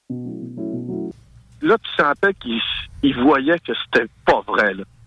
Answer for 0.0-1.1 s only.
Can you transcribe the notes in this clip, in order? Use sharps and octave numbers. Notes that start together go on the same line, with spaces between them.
B2
F#3 A3 C#4 E4
B2
F#3 A3 C#4 E4
B2
F#3 A3 C#4 E4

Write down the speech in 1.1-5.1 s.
là, tu sentais qu'il il voyait que c'était pas vrai. Là.